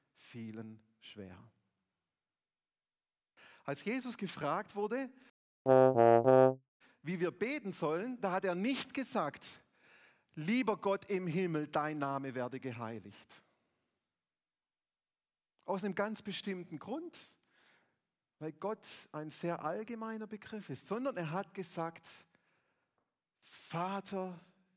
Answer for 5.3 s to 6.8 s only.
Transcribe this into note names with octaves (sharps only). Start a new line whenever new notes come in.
C3
A#2
C3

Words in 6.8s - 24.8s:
wie wir beten sollen, da hat er nicht gesagt, lieber Gott im Himmel, dein Name werde geheiligt. Aus einem ganz bestimmten Grund, weil Gott ein sehr allgemeiner Begriff ist, sondern er hat gesagt, Vater